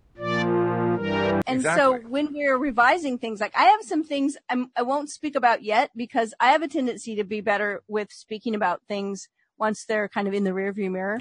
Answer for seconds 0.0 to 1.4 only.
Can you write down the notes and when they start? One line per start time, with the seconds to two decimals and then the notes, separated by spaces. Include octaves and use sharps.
0.17 A#2 F3 D5
0.95 G2 E3 G3 A#4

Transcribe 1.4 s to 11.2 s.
And so when we're revising things, like I have some things I'm, I won't speak about yet because I have a tendency to be better with speaking about things once they're kind of in the rearview mirror.